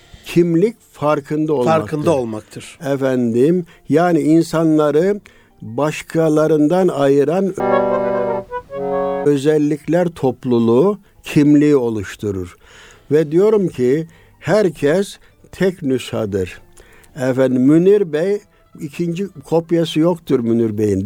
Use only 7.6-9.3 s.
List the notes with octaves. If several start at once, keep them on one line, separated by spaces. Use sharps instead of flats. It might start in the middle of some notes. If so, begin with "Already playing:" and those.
Already playing: B2 G3
C#5
C5
B4
C5
B4
A#4
A4
B4
C#3 F#3 C#5
C#5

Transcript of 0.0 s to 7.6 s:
Kimlik farkında olmaktır. Farkında olmaktır. Efendim yani insanları başkalarından ayıran